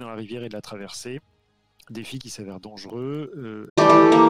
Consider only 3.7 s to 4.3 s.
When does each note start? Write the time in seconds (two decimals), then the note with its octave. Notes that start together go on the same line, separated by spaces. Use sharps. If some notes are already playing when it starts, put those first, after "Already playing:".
3.77 E3 G3 A3 G4
3.89 A3 A4
4.12 A#3 A#4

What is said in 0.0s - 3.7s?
dans la rivière et de la traverser défi qui s'avère dangereux.